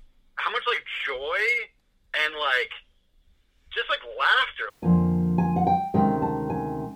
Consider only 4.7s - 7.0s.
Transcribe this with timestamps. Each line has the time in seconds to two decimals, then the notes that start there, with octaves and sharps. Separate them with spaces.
4.82 F2 D3 F3 A#3 G#5
5.38 G#5
5.56 F#5
5.67 G5
5.94 D2 C3 D#3 G#3 C#4 G5
6.22 A5
6.50 G#5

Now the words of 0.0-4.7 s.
how much like joy and like just like laughter.